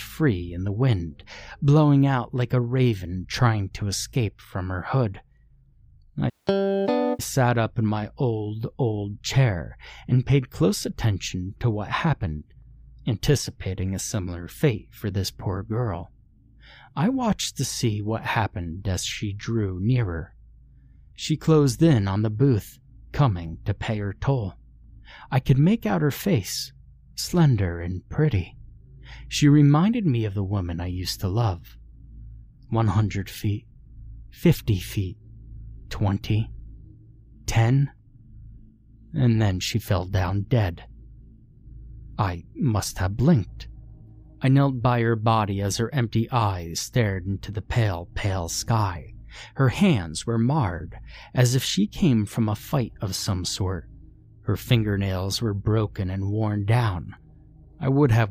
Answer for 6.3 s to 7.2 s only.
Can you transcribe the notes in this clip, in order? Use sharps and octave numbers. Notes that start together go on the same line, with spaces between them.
G3
B3 D4